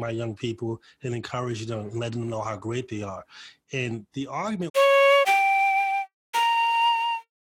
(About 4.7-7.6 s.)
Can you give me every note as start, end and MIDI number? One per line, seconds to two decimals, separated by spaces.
4.75 5.23 73
5.26 6.01 79
6.34 7.16 82